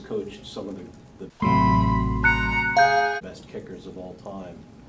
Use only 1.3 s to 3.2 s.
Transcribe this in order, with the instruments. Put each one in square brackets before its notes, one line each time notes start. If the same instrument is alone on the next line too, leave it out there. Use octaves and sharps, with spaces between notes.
[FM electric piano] A1 F#3 C6 [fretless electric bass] C3 A3 [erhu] B5
[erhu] A#5 [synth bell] F#6 C#7
[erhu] G#4 [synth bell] F5 G6